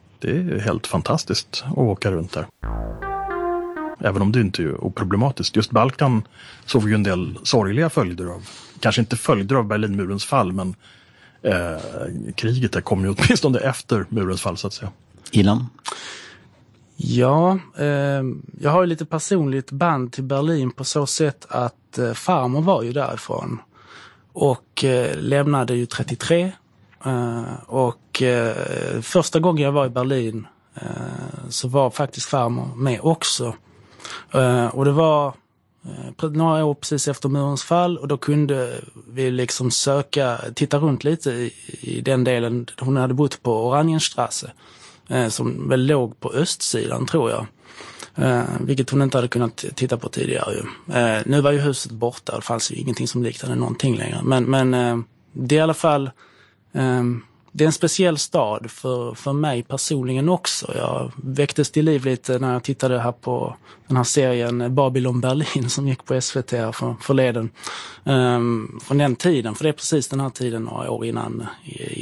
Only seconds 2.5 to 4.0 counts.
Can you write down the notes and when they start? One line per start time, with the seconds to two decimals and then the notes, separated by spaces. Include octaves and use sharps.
2.63 A1
3.02 G4
3.30 F4
3.76 D#4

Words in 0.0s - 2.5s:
det är helt fantastiskt att åka runt där.